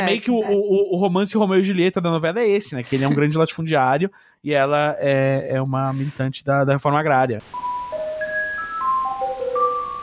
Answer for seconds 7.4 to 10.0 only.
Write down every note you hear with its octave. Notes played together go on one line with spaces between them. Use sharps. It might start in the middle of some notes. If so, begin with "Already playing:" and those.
B5
D#5
G#6
E6
C6
G5
C5
B4
D6
C#6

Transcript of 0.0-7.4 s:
meio que o, o, o romance Romeu e Julieta da novela é esse, né? Que ele é um grande latifundiário e ela é, é uma militante da, da reforma agrária.